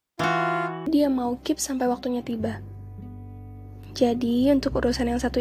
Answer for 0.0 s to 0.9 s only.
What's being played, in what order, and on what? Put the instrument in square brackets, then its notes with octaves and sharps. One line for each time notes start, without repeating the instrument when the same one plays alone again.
[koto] E3 F#4 [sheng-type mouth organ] F4